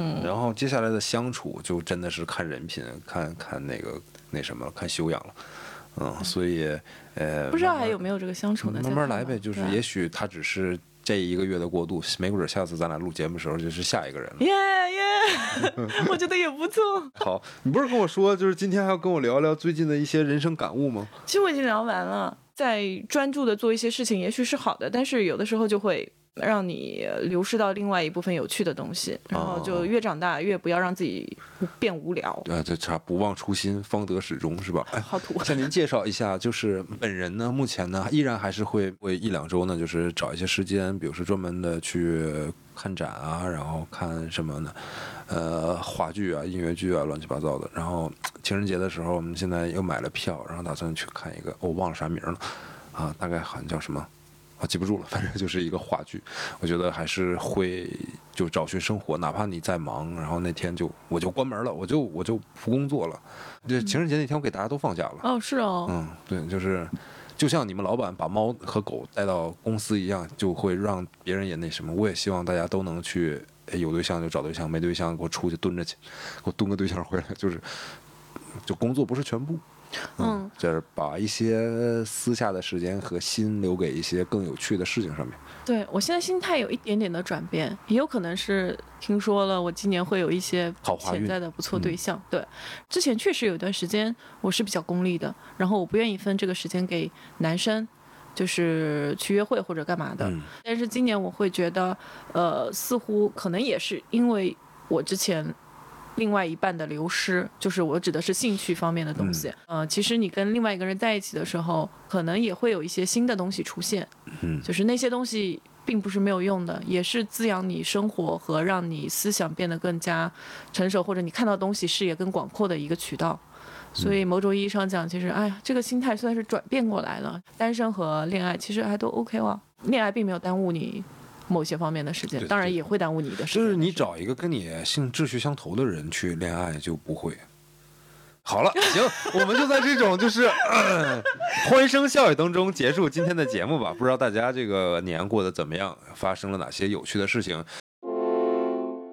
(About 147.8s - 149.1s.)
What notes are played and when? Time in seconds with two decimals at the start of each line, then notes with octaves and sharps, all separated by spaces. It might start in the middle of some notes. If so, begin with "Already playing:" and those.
148.05 A3 C4 F4 F#4 A4